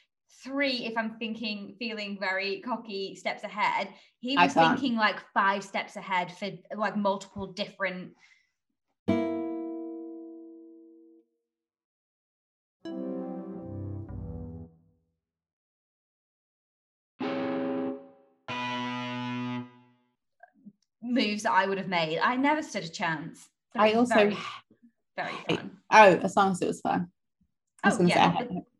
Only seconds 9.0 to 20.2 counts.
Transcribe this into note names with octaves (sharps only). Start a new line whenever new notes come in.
A#3 E4
F#3 G3 C4 E4
C2 G2
B1 E2 G2
C4 E4 G4 G#4 C#5
B2 B4